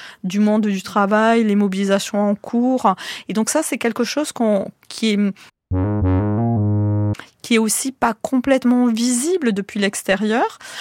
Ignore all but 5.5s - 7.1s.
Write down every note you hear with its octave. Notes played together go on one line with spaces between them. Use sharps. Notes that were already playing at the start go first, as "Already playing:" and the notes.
F#2
G#2
F#2
G#2
A#2
G#2